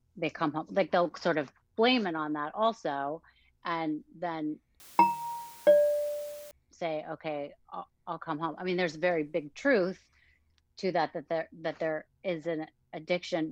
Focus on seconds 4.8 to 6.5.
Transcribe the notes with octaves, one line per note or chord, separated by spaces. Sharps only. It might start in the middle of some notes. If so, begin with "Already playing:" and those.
A#5
D5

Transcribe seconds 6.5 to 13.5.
say okay I'll, I'll come home. I mean there's very big truth to that that there that there is an addiction